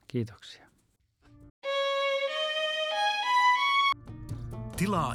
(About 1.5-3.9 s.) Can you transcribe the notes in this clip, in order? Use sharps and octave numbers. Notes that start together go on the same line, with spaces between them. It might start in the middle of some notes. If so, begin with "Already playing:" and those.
C#5
D#5
G#5
B5
C#6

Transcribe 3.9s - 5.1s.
Tilaa